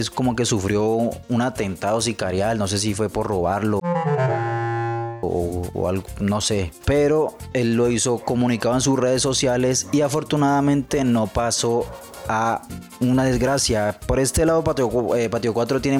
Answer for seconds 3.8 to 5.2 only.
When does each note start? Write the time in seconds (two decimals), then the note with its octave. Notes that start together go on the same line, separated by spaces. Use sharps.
3.83 F3
3.94 E3
4.05 D3
4.17 C3
4.28 A#2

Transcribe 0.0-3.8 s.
es como que sufrió un atentado sicarial, no sé si fue por robarlo